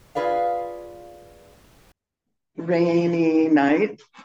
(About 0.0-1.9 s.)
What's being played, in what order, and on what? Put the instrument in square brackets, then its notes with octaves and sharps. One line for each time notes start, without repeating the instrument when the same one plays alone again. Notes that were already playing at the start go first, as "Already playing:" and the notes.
[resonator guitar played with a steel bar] F4 G#4 B4 D5 F5